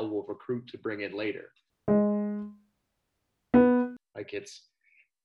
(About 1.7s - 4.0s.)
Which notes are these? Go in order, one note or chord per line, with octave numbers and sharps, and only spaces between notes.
G#3
B3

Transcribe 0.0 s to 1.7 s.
We'll recruit to bring in later.